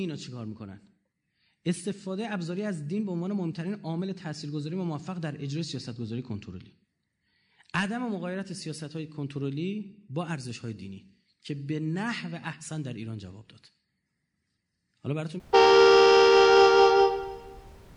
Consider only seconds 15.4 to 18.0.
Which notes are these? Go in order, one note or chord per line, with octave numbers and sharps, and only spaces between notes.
G4 A#4